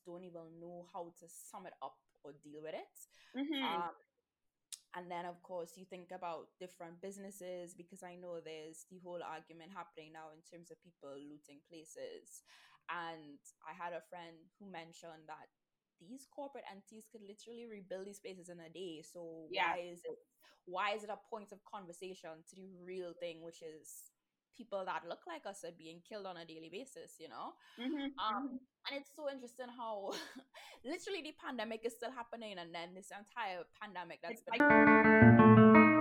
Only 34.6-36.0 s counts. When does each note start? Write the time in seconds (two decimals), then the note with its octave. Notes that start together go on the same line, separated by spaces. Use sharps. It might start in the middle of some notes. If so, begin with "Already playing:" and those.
Already playing: D4
34.70 A3
34.87 A3
35.04 A3
35.22 A#2
35.39 A3
35.57 A3
35.75 D#4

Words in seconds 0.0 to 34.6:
don't even know how to sum it up or deal with it. Mm-hmm. Um, and then, of course, you think about different businesses because I know there's the whole argument happening now in terms of people looting places. And I had a friend who mentioned that these corporate entities could literally rebuild these places in a day. So yeah. why is it why is it a point of conversation to the real thing, which is people that look like us are being killed on a daily basis, you know? Mm-hmm, um, mm-hmm. And it's so interesting how literally the pandemic is still happening, and then this entire pandemic that's it's been like